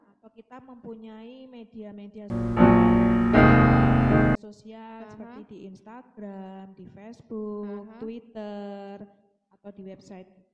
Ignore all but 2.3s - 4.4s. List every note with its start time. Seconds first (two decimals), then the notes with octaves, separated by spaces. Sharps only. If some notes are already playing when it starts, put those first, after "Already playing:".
Already playing: A#1 A#2 F#3
2.56 A#1 A#2 F#3
3.33 F1 D#2 D#3 G#3
4.11 D#3 G#3